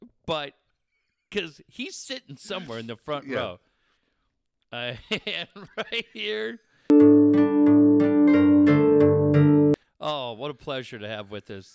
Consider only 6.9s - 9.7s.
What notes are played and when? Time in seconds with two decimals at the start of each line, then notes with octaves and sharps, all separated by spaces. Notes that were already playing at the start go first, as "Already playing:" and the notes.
Already playing: D4 A4
7.00 A2
7.33 G3 D4
7.66 A2
8.00 G3 D4
8.27 C5
8.33 G2 A#4
8.66 D3 A3 A4 C5
9.00 G2
9.34 D3 A3 A#4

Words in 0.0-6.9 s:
But because he's sitting somewhere in the front Yeah. row, uh, and right here.